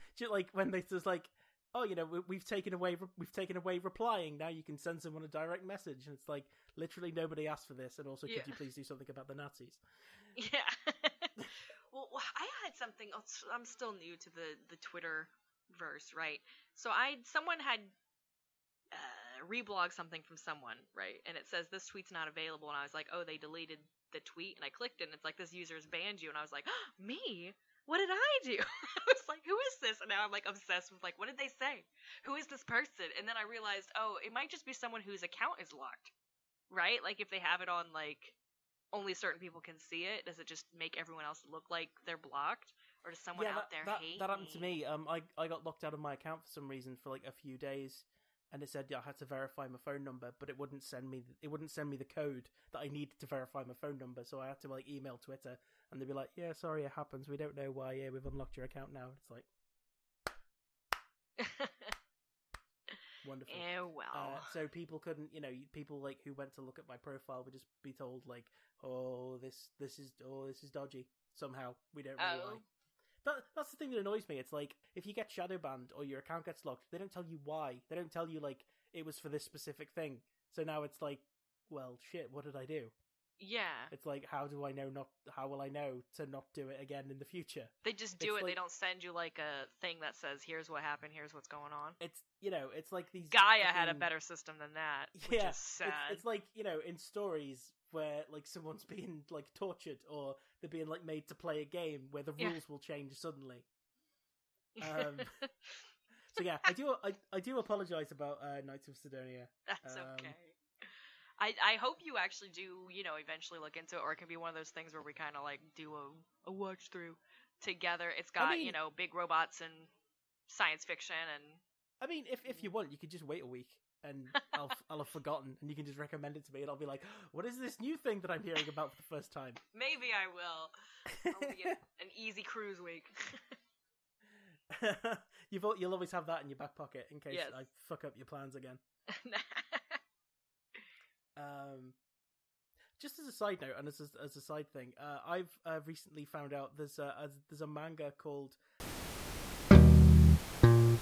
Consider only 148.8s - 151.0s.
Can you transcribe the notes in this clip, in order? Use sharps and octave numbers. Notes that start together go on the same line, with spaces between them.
D#2 B2 G3
A#2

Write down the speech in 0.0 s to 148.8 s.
like when they just like, oh, you know, we, we've taken away we've taken away replying. Now you can send someone a direct message, and it's like literally nobody asked for this. And also, Yeah. could you please do something about the Nazis? Yeah. well, I had something. else- I'm still new to the the Twitter verse, right? So I someone had uh, reblogged something from someone, right? And it says this tweet's not available, and I was like, oh, they deleted the tweet, and I clicked it, and it's like this user's banned you, and I was like, me. What did I do? I was like, who is this? And now I'm like obsessed with like, what did they say? Who is this person? And then I realized, oh, it might just be someone whose account is locked, right? Like if they have it on like only certain people can see it? Does it just make everyone else look like they're blocked, or does someone yeah, out that, there that, hate that happened to me. Um, I I got locked out of my account for some reason for like a few days, and it said yeah, I had to verify my phone number, but it wouldn't send me it wouldn't send me the code that I needed to verify my phone number. So I had to like email Twitter, and they'd be like, "Yeah, sorry, it happens. We don't know why. Yeah, we've unlocked your account now." It's like wonderful. Eh, well. Uh, so people couldn't, you know, people like who went to look at my profile would just be told like, "Oh, this this is oh this is dodgy." Somehow we don't really Oh. like. That that's the thing that annoys me. It's like if you get shadow banned or your account gets locked, they don't tell you why. They don't tell you like it was for this specific thing. So now it's like, well, shit. What did I do? yeah, It's like, how do I know not? How will I know to not do it again in the future? they just do it's it. They don't send you like a thing that says, "Here's what happened. Here's what's going on." It's you know, it's like these. Gaia had a better system than that, yeah. It's, it's like you know in stories where like someone's being like tortured or they're being like made to play a game where the Yeah. rules will change suddenly. um, So yeah, I do I, I do apologize about uh, Knights of Sidonia. That's um, okay. I I hope you actually do, you know, eventually look into it, or it can be one of those things where we kind of like do a a watch through together. It's got mean- you know big robots and science fiction and I mean, if if you want, you could just wait a week and I'll I'll have forgotten, and you can just recommend it to me, and I'll be like, "What is this new thing that I'm hearing about for the first time?" maybe I will. I'll be an easy cruise week. You've you'll always have that in your back pocket in case Yes. I fuck up your plans again. Um, just as a side note, and as a, as a side thing, uh, I've uh, recently found out there's a, a there's a manga called